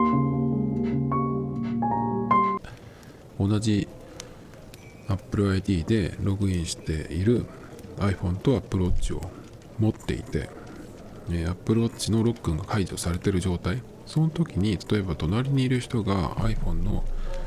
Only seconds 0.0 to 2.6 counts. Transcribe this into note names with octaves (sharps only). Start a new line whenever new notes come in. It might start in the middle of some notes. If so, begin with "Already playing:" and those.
Already playing: D#2 C6
C#3
D#2
G#3
D#2
C#3
D#2 C#6
G3
A#1
A#2
G#5
A#1 A#5
G3
G3 C6